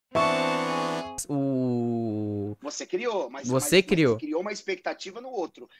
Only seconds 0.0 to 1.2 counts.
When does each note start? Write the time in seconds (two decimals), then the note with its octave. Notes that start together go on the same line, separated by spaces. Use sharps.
0.15 E3 B3 C4 D4 E5 A5 C#6 C#7
0.67 G#4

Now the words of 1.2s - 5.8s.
O... Você criou, mas você mas, criou. Mas criou uma expectativa no outro.